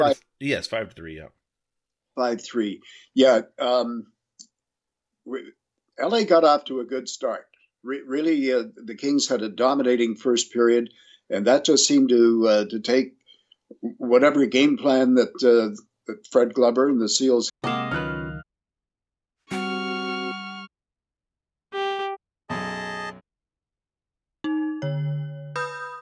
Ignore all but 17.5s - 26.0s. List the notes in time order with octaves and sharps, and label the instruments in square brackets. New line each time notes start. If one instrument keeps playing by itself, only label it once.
[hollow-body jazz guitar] C3 G#3 A#3 [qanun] D#5 F5 [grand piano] F#5 D6 E7
[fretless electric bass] C#2 D#3 F#3 [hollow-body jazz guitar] C#4 F4 B4 [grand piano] F6 F#6
[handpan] G3 [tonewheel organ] C4 F#4 [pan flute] F#5 [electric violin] C#6 F6
[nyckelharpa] G4
[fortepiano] B1 F#2 [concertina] G#4 D#5 A5
[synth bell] D#4
D3 C#5
B4 B5 D#6 G6